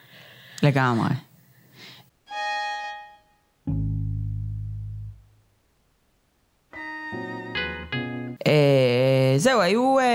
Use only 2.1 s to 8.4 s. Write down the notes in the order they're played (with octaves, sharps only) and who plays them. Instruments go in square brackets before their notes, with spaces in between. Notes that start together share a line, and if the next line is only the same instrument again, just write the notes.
[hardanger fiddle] D#5 G#5
[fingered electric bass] G#1 D#2 D#3 C#4
[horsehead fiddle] D#4 A#5 [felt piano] B6
[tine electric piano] A#2 C4 [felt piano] F#3
[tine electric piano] D#2 F3 C6 [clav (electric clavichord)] G#4 B4
[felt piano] B2 [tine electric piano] B3 C#4 F4 [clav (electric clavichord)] G#4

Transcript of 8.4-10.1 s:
זהו, היו